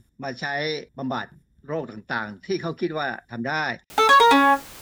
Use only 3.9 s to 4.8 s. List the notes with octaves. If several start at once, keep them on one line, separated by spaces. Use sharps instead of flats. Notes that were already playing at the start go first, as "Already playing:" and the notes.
A4
C#5
A#4
C#4